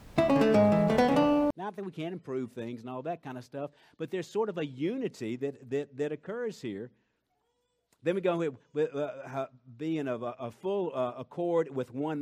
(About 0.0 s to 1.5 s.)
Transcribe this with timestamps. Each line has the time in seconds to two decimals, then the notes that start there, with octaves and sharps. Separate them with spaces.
0.18 D2 E4
0.30 C#4
0.36 D3
0.41 A3
0.54 G#2 G#3
0.72 E3
0.89 D2 A3
0.98 B3
1.08 C#3 C#4
1.11 E3 D4